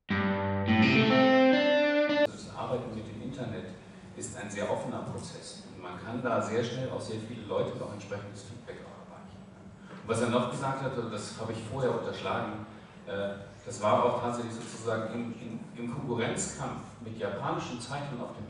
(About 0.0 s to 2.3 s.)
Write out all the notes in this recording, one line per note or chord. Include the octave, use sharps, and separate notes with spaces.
G2
A2
C3
A3
C4
D4
D4